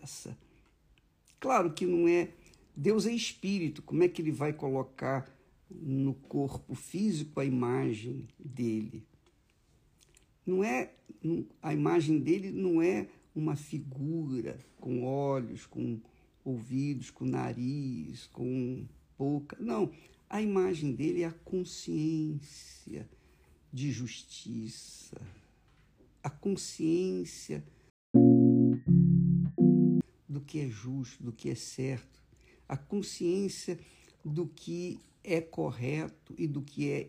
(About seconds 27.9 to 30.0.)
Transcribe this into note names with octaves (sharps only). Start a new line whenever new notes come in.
B2 A#3 C#4 F4
C#2 C#3 F3
D#3 F#3 B3 F4